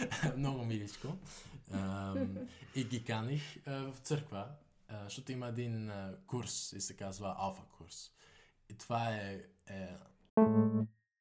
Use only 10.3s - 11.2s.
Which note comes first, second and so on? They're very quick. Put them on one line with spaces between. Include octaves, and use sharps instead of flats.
A3 G#3 A2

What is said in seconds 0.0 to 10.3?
много миличко. И ги каних в църква, а, защото има един а, курс и се казва Алфа курс. И това е, е,